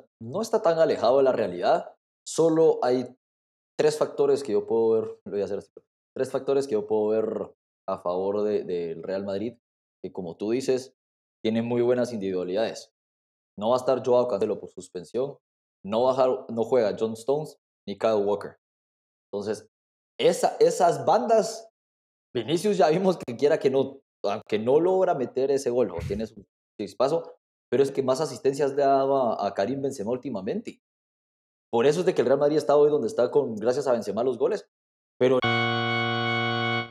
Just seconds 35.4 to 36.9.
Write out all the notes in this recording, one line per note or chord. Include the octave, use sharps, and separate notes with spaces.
A#2 F#5 C#6